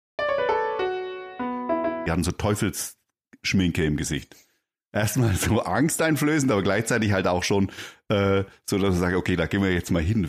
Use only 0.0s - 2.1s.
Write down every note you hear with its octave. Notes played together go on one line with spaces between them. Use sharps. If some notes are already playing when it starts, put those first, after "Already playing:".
D5
C#5
B4
A4
F#4
B3
E4
E4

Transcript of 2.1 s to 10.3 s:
Die hatten so Teufelsschminke im Gesicht. Erstmal so angsteinflößend, aber gleichzeitig halt auch schon äh, so, dass ich sage, okay, da gehen wir jetzt mal hin.